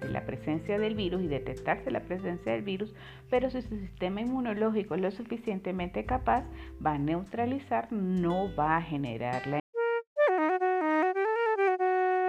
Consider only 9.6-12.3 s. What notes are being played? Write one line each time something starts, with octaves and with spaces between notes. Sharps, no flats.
A#4
D5
F#4
D#4
F#4
F#4
D#4
F#4
G4
A4
A#4
A4
G4
F#4
F#4